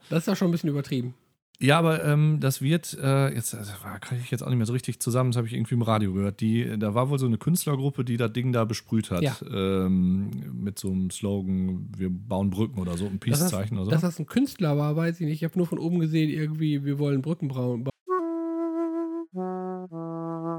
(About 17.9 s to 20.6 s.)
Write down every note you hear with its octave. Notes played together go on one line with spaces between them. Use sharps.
F#4
E4
F#3
E3